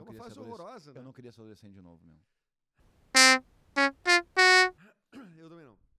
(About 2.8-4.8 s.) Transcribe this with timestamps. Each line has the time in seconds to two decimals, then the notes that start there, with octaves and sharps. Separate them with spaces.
3.15 C4
3.77 C#4
4.07 F4
4.38 F#4